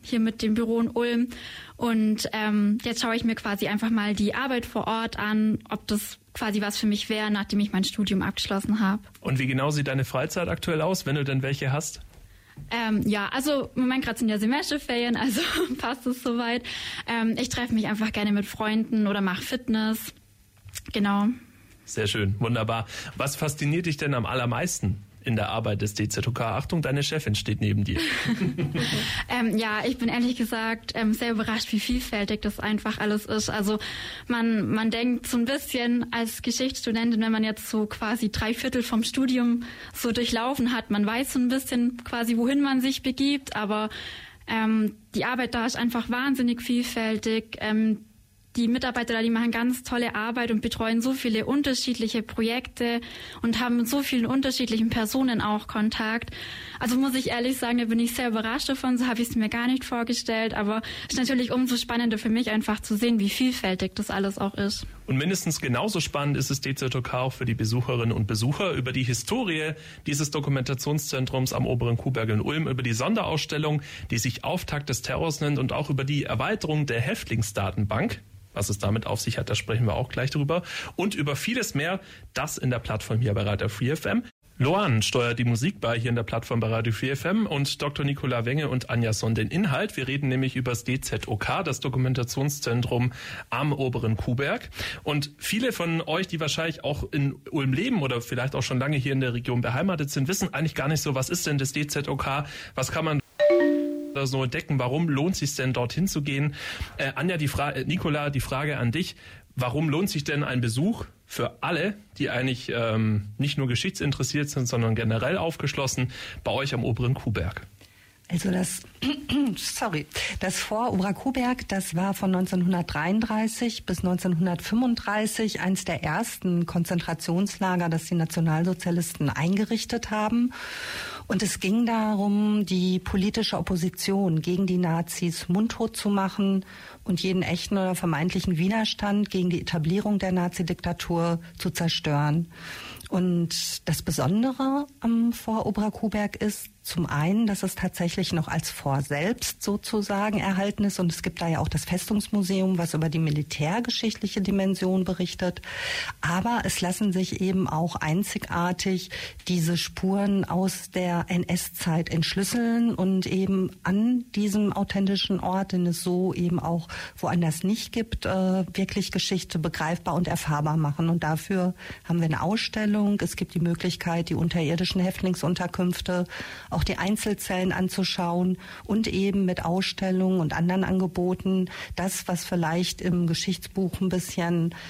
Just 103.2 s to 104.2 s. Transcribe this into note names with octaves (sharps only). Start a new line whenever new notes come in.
D5
F4
D4